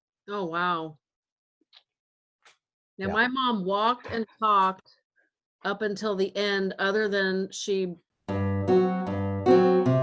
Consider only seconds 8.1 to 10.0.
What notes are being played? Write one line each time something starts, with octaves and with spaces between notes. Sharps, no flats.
G2
F#3 C4 F#4
G2
F#3 C4 F#4
C3